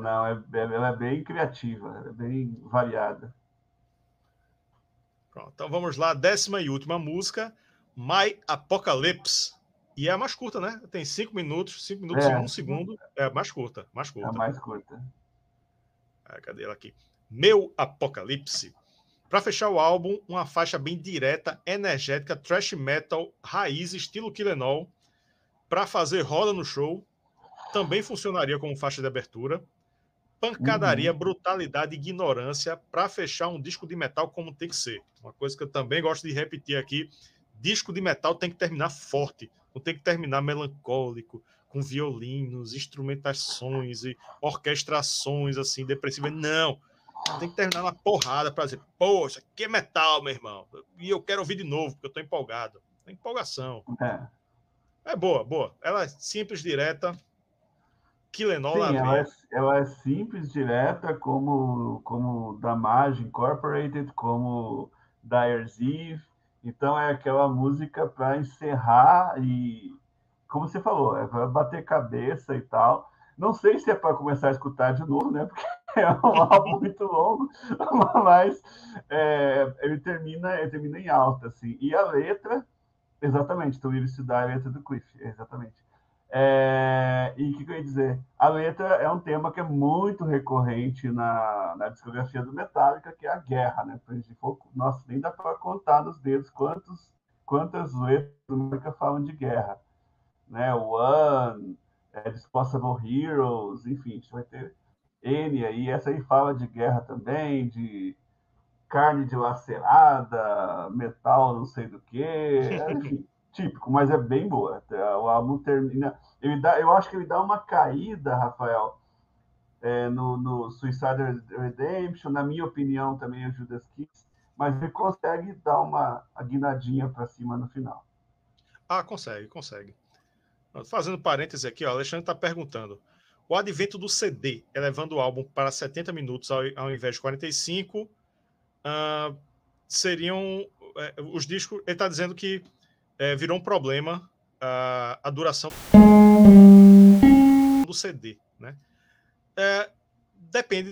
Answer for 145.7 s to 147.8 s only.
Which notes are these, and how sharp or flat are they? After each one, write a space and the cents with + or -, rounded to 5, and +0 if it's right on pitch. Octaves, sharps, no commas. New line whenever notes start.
G#3 +15
G3 +15
C#4 -30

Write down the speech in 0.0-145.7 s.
não, é, é ela é bem criativa, é bem variada. Pronto, então vamos lá, décima e última música, My Apocalypse. E é a mais curta, né? Tem cinco minutos, cinco minutos é. e um segundo. É a mais curta, mais curta. É a mais curta. Ah, cadê ela aqui? Meu Apocalipse. Para fechar o álbum, uma faixa bem direta, energética, thrash metal, raiz, estilo Killenol, para fazer roda no show, também funcionaria como faixa de abertura. Pancadaria, uhum. brutalidade e ignorância para fechar um disco de metal como tem que ser. Uma coisa que eu também gosto de repetir aqui: disco de metal tem que terminar forte, não tem que terminar melancólico, com violinos, instrumentações e orquestrações assim depressivas. Não. Tem que terminar na porrada para dizer, poxa, que metal, meu irmão. E eu quero ouvir de novo, porque eu estou empolgado. É empolgação. É. É boa, boa. Ela é simples, direta. Killenol Sim, ela é, ela é, simples, direta, como, como Damage Incorporated, como Dyer's Eve. Então é aquela música para encerrar e, como você falou, é para bater cabeça e tal. Não sei se é para começar a escutar de novo, né? Porque é um álbum muito longo, mas é, ele termina, ele termina em alta, assim. E a letra Exatamente, To Live Estudar a letra do Cliff, exatamente. É, e o que, que, eu ia dizer? A letra é um tema que é muito recorrente na, na discografia do Metallica, que é a guerra, né? Gente for, nossa, nem dá para contar nos dedos quantos, quantas letras do Metallica falam de guerra. Né? One, é, Disposable Heroes, enfim, a gente vai ter N aí. Essa aí fala de guerra também, de carne dilacerada, metal não sei do que, enfim, típico, mas é bem boa. O álbum termina. Ele dá, eu acho que ele dá uma caída, Rafael, é, no, no Suicide Redemption, na minha opinião, também o Judas Kiss, mas ele consegue dar uma guinadinha para cima no final. Ah, consegue, consegue. Fazendo parênteses aqui, ó, Alexandre está perguntando. O advento do CD, elevando o álbum para 70 minutos ao, ao invés de 45, uh, seriam uh, os discos. Ele está dizendo que uh, virou um problema a duração